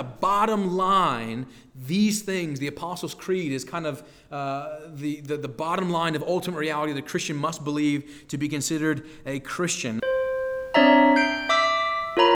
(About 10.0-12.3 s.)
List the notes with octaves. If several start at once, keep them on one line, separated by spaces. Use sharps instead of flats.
C5
C4 D4 C#5 D5 E5 A#5
G6 C7 D7
E5 D6 E6 B6
F4 A#4 C#5 A#5 B5